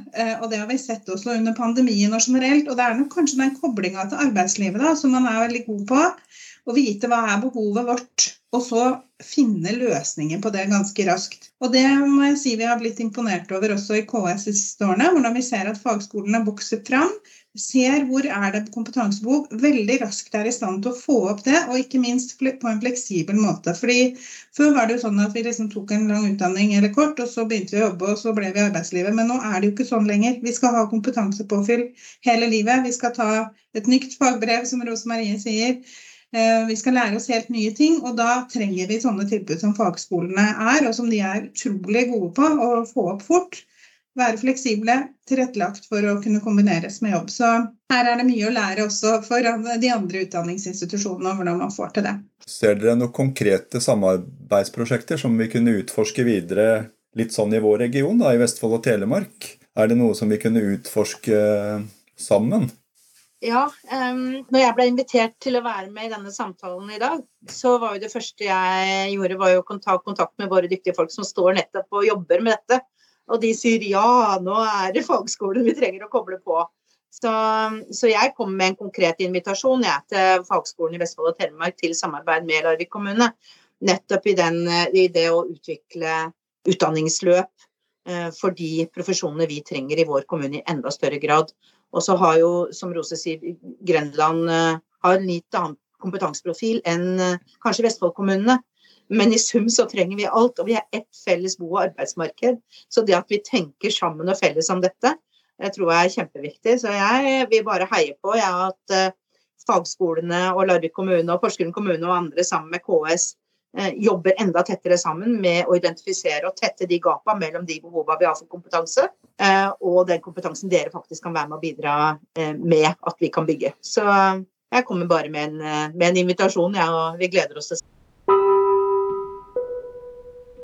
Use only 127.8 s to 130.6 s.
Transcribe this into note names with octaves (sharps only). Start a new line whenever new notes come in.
G4 B5 D#6 E6
B4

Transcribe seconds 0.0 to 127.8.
Eh, og det har vi sett også under pandemien og generelt. Og det er nok kanskje den koblinga til arbeidslivet da, som man er veldig god på og vite hva er behovet vårt, og så finne løsninger på det ganske raskt. Og det må jeg si vi har blitt imponert over også i KS de siste årene, hvordan vi ser at fagskolene vokser fram, ser hvor er det kompetansebehov, veldig raskt er i stand til å få opp det, og ikke minst på en fleksibel måte. Fordi Før var det jo sånn at vi liksom tok en lang utdanning eller kort, og så begynte vi å jobbe, og så ble vi i arbeidslivet. Men nå er det jo ikke sånn lenger. Vi skal ha kompetansepåfyll hele livet. Vi skal ta et nytt fagbrev, som Rose Marie sier. Eh, vi skal lære oss helt nye ting, og da trenger vi sånne tilbud som fagskolene er, og som de er utrolig gode på å få opp fort. Være fleksible, tilrettelagt for å kunne kombineres med jobb. Så her er det mye å lære også for de andre utdanningsinstitusjonene om hvordan man får til det. Ser dere noen konkrete samarbeidsprosjekter som vi kunne utforske videre litt sånn i vår region, da, i Vestfold og Telemark? Er det noe som vi kunne utforske sammen? Ja, um, når jeg ble invitert til å være med i denne samtalen i dag, så var jo det første jeg gjorde, var jo å ta kontakt med våre dyktige folk som står nettopp og jobber med dette. Og de sier ja, nå er det fagskolen vi trenger å koble på. Så, så jeg kom med en konkret invitasjon jeg, til Fagskolen i Vestfold og Telemark til samarbeid med Larvik kommune. Nettopp i, den, i det å utvikle utdanningsløp eh, for de profesjonene vi trenger i vår kommune i enda større grad. Og så har jo, som Rose sier, Grenland uh, har en litt annen kompetanseprofil enn uh, kanskje Vestfold-kommunene. Men i sum så trenger vi alt, og vi er ett felles bo- og arbeidsmarked. Så det at vi tenker sammen og felles om dette, det tror jeg er kjempeviktig. Så jeg vil bare heie på jeg, at uh, fagskolene og Larvik kommune og Porsgrunn kommune og andre sammen med KS Eh, jobber enda tettere sammen med å identifisere og tette de gapa mellom de behova vi har for kompetanse, eh, og den kompetansen dere faktisk kan være med å bidra eh, med at vi kan bygge. Så jeg kommer bare med en, med en invitasjon, ja, og vi gleder oss til